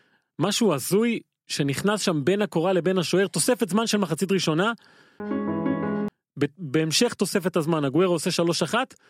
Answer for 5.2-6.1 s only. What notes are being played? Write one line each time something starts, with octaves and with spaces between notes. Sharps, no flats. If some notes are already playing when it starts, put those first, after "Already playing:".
Already playing: G#3
C#4
E3
C#4
G#3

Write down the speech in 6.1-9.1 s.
בהמשך תוספת הזמן הגוורו עושה 3-1